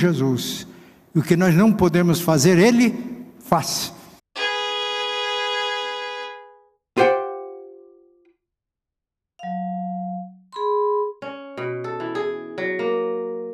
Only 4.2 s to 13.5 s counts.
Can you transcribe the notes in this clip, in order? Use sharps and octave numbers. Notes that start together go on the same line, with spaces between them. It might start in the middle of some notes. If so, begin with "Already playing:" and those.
G#4 B4
F4 G4 C5 F#5 G5
F#3 F5
G#4 B5 C6
C#4
B2
A4
E3
G#4
F#3
A#3